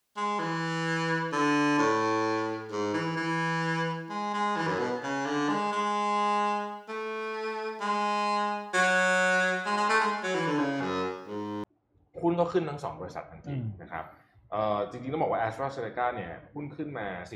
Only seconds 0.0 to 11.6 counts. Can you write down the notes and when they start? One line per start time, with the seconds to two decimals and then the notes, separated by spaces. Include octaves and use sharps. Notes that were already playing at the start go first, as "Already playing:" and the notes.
0.17 G#3
0.39 E3
1.32 D3
1.79 A2
2.71 G#2
2.94 E3
3.17 E3
4.10 G#3
4.34 G#3
4.56 E3
4.67 F#2
4.79 B2
5.03 C#3
5.26 D3
5.49 G#3
5.72 G#3
6.88 A3
7.80 G#3
8.74 F#3
9.66 G#3
9.77 G#3
9.89 A3
10.00 G#3
10.23 F#3
10.35 E3
10.47 D3
10.58 C#3
10.81 F#2
11.27 G#2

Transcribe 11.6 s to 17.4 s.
หุ้นก็ขึ้นทั้งสองบริษัททันทีนะครับ จริงๆต้องบอกว่า a s t r a z เซ e c a เนี่ยหุ้นขึ้นมา